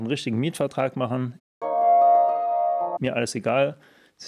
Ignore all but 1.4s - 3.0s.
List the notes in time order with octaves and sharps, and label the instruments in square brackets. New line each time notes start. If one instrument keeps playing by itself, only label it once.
[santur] A#3 D#4 C#5
F5
D#5
C#5
D#5
F3